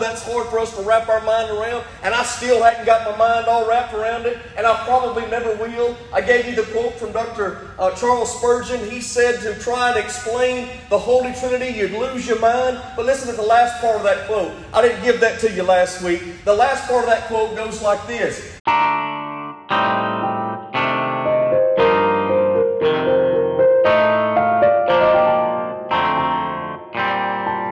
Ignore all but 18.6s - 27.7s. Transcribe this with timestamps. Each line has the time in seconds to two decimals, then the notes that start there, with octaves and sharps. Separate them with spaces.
18.67 D3 A3 D4 A#5
19.71 A2 G3 C4 D#4
20.22 G5
20.74 C3 D#3 A3 D4
21.26 D#5
21.52 C5
21.77 G2 F3 A#3 D#4 A#4
22.29 C5
22.55 A#4
22.81 F2 C3 D#3 A#4
23.07 C5
23.33 A#4
23.59 C5
23.85 A2 A3 D#4 D#5
24.36 F5
24.62 D5
24.88 A#2 F3 A#3 D4 C5
25.01 D#5
25.14 G5
25.27 A5
25.91 F2 D3 A3 C4 A#5
26.18 A#5
26.95 A#2 G3 C4
27.47 A5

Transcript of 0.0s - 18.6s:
that's hard for us to wrap our mind around, and I still haven't got my mind all wrapped around it, and I probably never will. I gave you the quote from Dr. Uh, Charles Spurgeon. He said to try and explain the Holy Trinity, you'd lose your mind. But listen to the last part of that quote. I didn't give that to you last week. The last part of that quote goes like this.